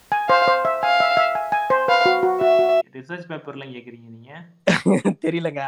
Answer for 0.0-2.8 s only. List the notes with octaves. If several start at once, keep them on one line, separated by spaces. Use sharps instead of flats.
G#5
C5 F5
C5
E5
F5 G#5
E5
E5
G#5
G#5
C5
B4 F5
F#4
F#4
F#4 E5
F#4